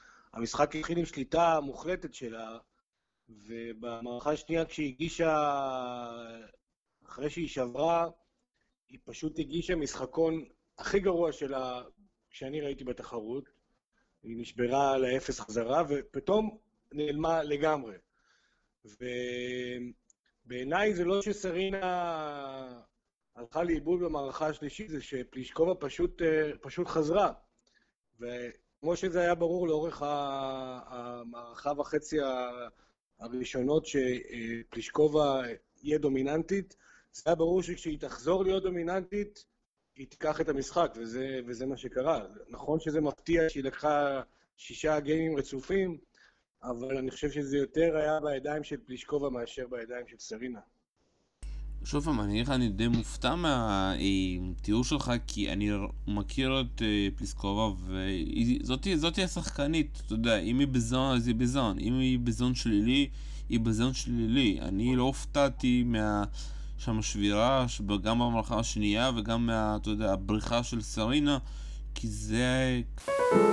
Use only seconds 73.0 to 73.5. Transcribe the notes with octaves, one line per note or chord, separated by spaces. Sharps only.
C#5
B4
F3 G#3 A4